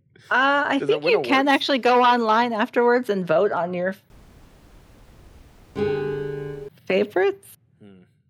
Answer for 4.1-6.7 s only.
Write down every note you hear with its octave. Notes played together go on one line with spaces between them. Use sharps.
D3 G4 G#4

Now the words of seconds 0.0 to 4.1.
Uh, I think you can awards? actually go online afterwards and vote on your